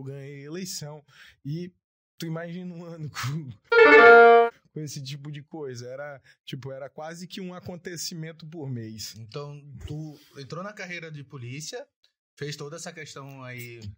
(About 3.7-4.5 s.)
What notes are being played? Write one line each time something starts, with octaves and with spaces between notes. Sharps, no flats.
A#4
A4
D4
A4
A#3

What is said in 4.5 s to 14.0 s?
com, esse tipo de coisa. Era, tipo, era quase que um acontecimento por mês. Então, tu entrou na carreira de polícia, fez toda essa questão aí.